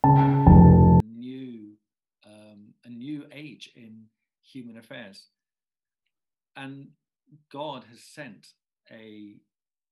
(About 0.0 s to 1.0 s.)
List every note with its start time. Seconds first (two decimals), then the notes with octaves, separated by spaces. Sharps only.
0.04 C#3 A5
0.46 F1 A5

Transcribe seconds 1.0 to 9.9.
new um, a new age in human affairs, and God has sent a